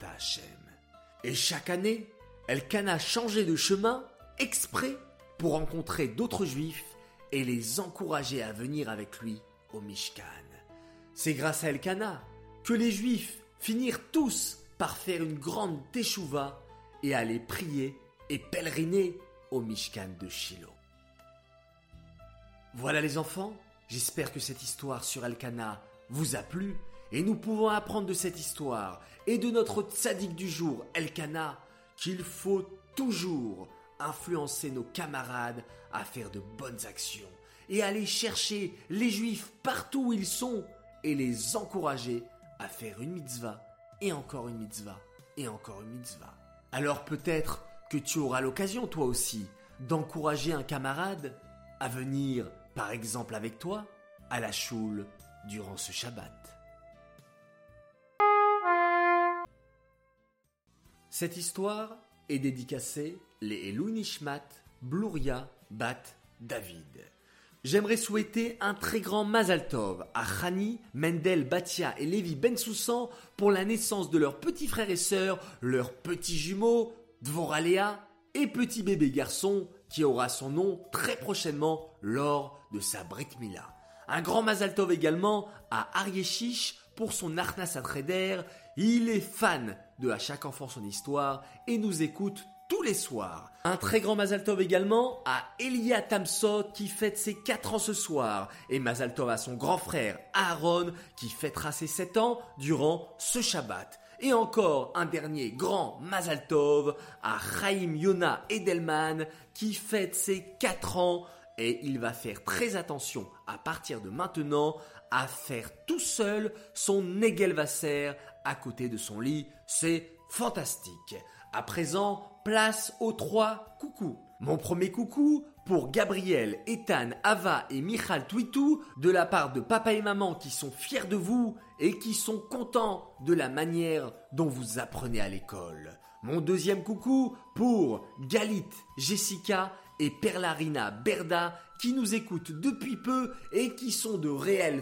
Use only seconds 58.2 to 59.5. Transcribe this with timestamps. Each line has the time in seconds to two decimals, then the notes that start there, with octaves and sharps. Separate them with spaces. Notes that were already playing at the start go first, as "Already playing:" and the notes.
Already playing: G#4
58.63 F4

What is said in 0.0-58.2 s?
à Hachem. Et chaque année, Elkana changeait de chemin exprès pour rencontrer d'autres Juifs et les encourager à venir avec lui au Mishkan. C'est grâce à Elkana que les Juifs finirent tous par faire une grande teshuva et aller prier et pèleriner au Mishkan de Shiloh. Voilà les enfants, j'espère que cette histoire sur Elkana vous a plu et nous pouvons apprendre de cette histoire et de notre tzaddik du jour, Elkana, qu'il faut toujours influencer nos camarades à faire de bonnes actions et aller chercher les juifs partout où ils sont et les encourager à faire une mitzvah et encore une mitzvah et encore une mitzvah. Alors peut-être que tu auras l'occasion toi aussi d'encourager un camarade à venir, par exemple avec toi, à la choule durant ce Shabbat.